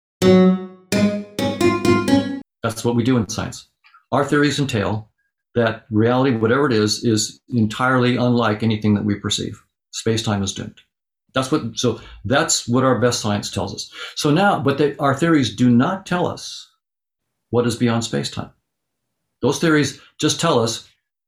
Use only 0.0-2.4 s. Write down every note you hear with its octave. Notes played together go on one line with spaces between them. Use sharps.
F#3
G#3
C#4
F4
F4
C#4